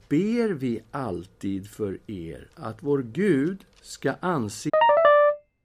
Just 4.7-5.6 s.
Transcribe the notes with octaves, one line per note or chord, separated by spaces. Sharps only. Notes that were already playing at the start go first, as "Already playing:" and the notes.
D#5
A#5
D5
E5
D5